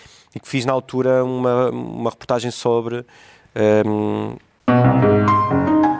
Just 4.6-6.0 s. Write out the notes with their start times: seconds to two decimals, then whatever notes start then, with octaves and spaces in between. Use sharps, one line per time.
4.68 B2
4.84 C2
5.02 G#2
5.28 C6
5.51 F#1
5.67 D#4
5.83 G#5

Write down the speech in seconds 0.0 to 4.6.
e que fiz na altura uma, uma reportagem sobre, um,